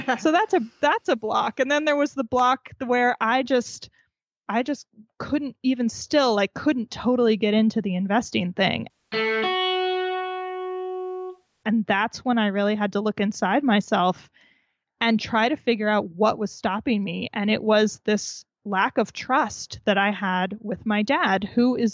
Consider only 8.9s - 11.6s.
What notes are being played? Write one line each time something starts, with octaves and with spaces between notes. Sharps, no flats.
A3
F#4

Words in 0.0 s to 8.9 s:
so that's a that's a block. And then there was the block where I just I just couldn't even still like couldn't totally get into the investing thing.